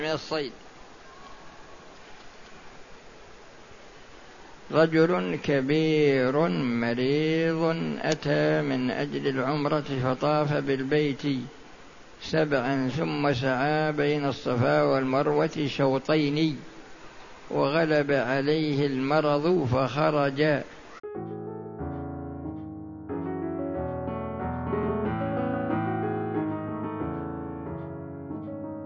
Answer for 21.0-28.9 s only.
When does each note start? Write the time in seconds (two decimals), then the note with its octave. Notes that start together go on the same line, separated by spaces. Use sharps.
21.03 G#4
21.15 A2 E3 F#4
21.30 G#4
21.47 A4
21.63 A4
21.79 E2 C#3 E3
22.44 G#2 D#3
23.09 F#2 G#4
23.13 E3
23.26 F#4
23.42 E4
23.59 C#4
23.74 E2 B2 C#4
24.07 A3
24.39 E2 F#3
24.43 B2
24.67 A3
24.73 G#3
24.83 A3
24.88 G#3
25.05 A2 E3 A3
25.21 C#4
25.32 C#4
25.37 B3
25.54 B3
25.69 A2 E3 D#4
25.86 F#4
26.03 G#4
26.34 G#2 D#3 G#4
26.51 D#4
26.68 A3
26.84 A3
27.00 E2 C#3 E3
27.66 F#2 C#3 E3
28.30 G#2 D#3 A3
28.47 C#4
28.63 D#4